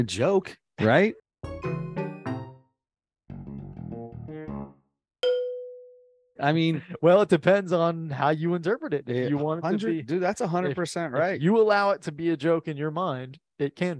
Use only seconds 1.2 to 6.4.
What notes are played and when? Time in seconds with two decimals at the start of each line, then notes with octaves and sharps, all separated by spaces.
1.43 G1 E2 G2 C#5 C#6
1.62 G#1 C#3 E3 F#4 C6 D#7
1.96 D#3 F#3 D4 G4 D#7
2.25 F2 A2 C3 C4 A#5
3.30 F#1
3.47 C#2
3.58 F#1
3.77 E1
3.92 A#2
4.12 D#1
4.28 D#3
4.48 C#2
5.23 B4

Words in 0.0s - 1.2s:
a joke, right?